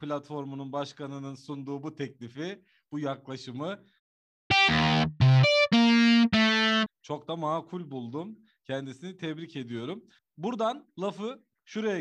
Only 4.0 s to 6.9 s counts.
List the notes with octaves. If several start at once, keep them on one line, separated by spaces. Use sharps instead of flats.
G4
D#2
C3
D5
A#3
A3